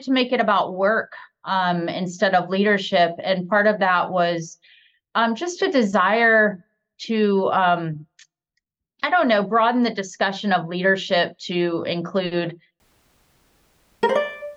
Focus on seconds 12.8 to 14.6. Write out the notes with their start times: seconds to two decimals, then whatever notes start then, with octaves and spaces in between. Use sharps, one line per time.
14.03 A#4
14.09 C5
14.15 D5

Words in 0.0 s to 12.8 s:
to make it about work um, instead of leadership. And part of that was um, just a desire to, um, I don't know, broaden the discussion of leadership to include